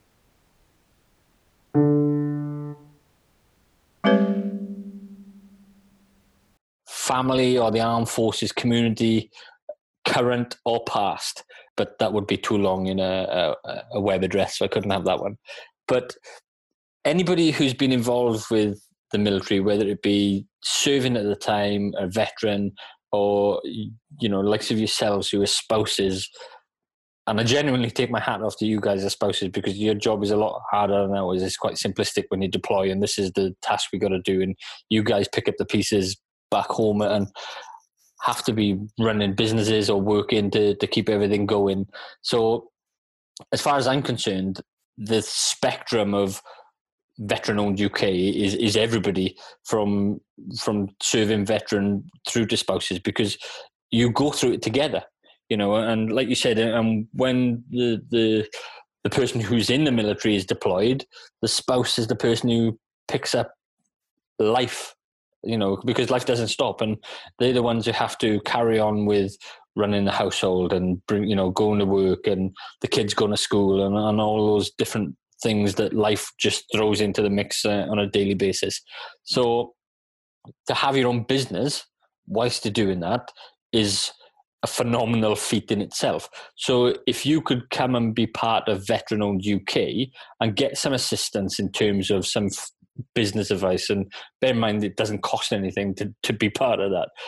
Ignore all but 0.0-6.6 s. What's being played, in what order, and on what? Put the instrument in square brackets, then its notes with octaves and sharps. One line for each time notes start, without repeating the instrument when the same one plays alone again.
[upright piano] D3
[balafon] G3 G#3 C4 G4 B4 C#5